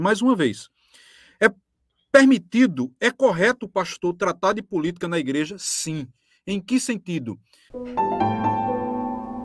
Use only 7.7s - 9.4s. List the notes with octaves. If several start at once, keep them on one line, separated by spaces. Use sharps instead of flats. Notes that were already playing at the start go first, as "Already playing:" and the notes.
B3
G3 A5
F5
A2 G5
A2 A5
B3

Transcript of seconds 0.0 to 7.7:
mais uma vez, é permitido, é correto o pastor tratar de política na igreja? Sim. Em que sentido?